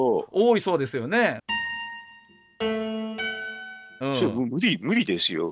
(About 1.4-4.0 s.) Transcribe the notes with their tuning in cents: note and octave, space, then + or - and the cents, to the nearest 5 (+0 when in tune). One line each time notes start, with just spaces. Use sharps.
A#5 -5
A3 +0
F#5 +35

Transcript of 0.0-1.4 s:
多いそうですよね。